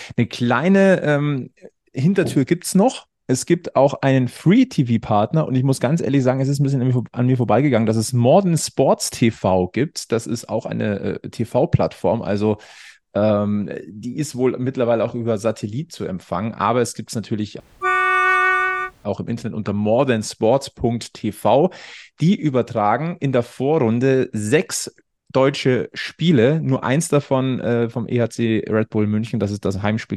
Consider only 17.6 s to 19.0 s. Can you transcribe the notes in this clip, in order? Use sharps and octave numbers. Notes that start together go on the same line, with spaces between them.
F#4 D6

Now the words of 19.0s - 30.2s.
auch im Internet unter modernsports.tv. Die übertragen in der Vorrunde sechs deutsche Spiele, nur eins davon äh, vom EHC Red Bull München, das ist das Heimspiel